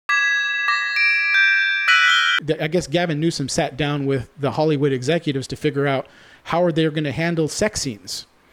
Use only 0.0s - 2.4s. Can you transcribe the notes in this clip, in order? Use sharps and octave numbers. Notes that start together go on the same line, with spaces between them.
D6 G#6 B6 E7
D6 A#6
D7
G6
E6 F#6 A#6 B6 D#7 F#7
E6 F6 G7